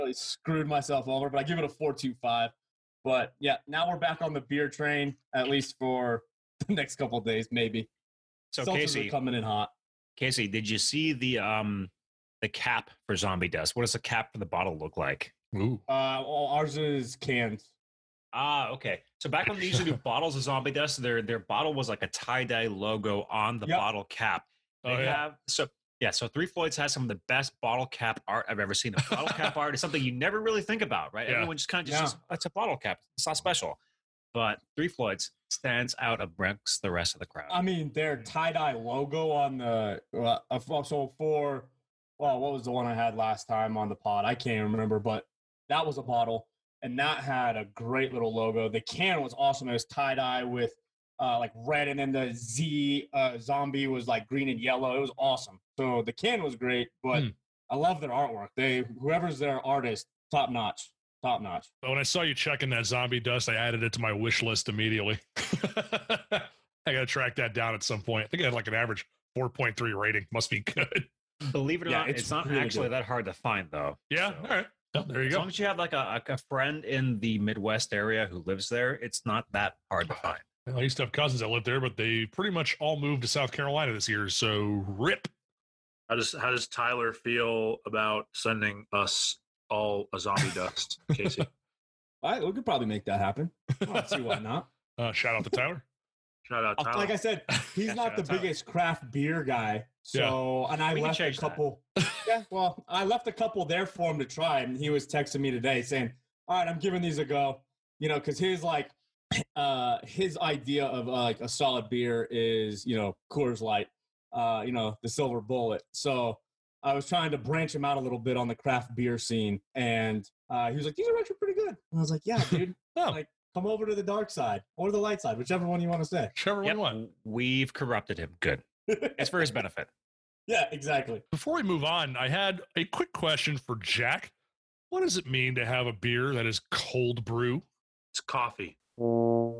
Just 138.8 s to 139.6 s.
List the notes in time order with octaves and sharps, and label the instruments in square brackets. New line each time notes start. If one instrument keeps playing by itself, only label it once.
[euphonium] A#2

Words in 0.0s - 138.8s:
really screwed myself over, but I give it a four two five. But yeah, now we're back on the beer train, at least for the next couple of days, maybe. so Seltzers Casey, are coming in hot. Casey, did you see the um the cap for zombie dust? What does the cap for the bottle look like? Ooh. Uh, well, ours is cans. Ah, okay. So back when they used to do bottles of zombie dust, their their bottle was like a tie dye logo on the Yep. bottle cap. They Oh, yeah. have so yeah. So Three Floyds has some of the best bottle cap art I've ever seen. A bottle cap art is something you never really think about, right? Yeah. Everyone just kind of just Yeah. says, "It's a bottle cap. It's not special." But Three Floyds stands out amongst the rest of the crowd. I mean, their tie dye logo on the uh, uh, so for well, what was the one I had last time on the pod? I can't remember, but that was a bottle, and that had a great little logo. The can was awesome. It was tie dye with uh, like red, and then the Z uh, zombie was like green and yellow. It was awesome. So the can was great, but Hmm. I love their artwork. They whoever's their artist, top notch, top notch. But when I saw you checking that zombie dust, I added it to my wish list immediately. I got to track that down at some point. I think it had like an average 4.3 rating. Must be good. Believe it or Yeah, not, it's it's, not really actually good. that hard to find though. Yeah. So- All right. Well, there you As go. long as you have like a, a friend in the Midwest area who lives there, it's not that hard to find. I used to have cousins that lived there, but they pretty much all moved to South Carolina this year. So rip. How does how does Tyler feel about sending us all a zombie dust, Casey? I, we could probably make that happen. I don't see why not. Uh, shout out to Tyler. Shout out Tyler. Like I said, he's Yeah, not the out Tyler. biggest craft beer guy. So, and I We can left a couple. yeah, well, I left a couple there for him to try, and he was texting me today saying, "All right, I'm giving these a go." You know, because his like, uh, his idea of uh, like a solid beer is you know Coors Light, uh, you know the Silver Bullet. So I was trying to branch him out a little bit on the craft beer scene, and uh, he was like, "These are actually pretty good." And I was like, "Yeah, dude, Oh, like come over to the dark side or the light side, whichever one you want to say." whichever one Yep, you want. we've corrupted him. Good. It's for his benefit. Yeah, exactly. Before we move on, I had a quick question for Jack. What does it mean to have a beer that is cold brew? it's coffee.